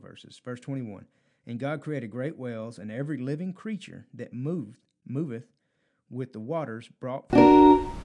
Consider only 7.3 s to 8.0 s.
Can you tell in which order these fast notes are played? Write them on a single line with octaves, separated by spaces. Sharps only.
F#4 D4 A#4